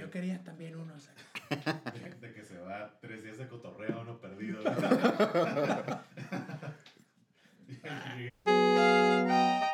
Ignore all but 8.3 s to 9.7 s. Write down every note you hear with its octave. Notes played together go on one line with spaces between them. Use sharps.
F#3 B3 G#4
F5
D#5 G5 A#5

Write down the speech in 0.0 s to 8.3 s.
yo quería también uno. o sea. De, de que se va tres días de cotorreo, uno perdido. Y